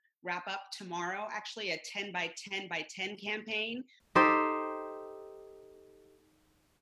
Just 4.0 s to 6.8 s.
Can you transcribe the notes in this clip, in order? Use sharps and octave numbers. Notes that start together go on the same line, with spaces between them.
D#4 G4 A4 C5